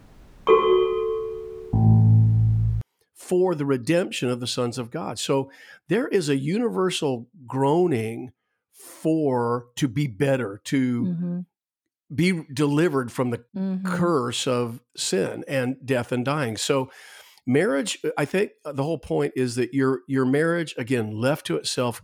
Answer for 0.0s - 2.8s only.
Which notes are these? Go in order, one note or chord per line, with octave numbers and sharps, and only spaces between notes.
F#4 A4 C#6
A1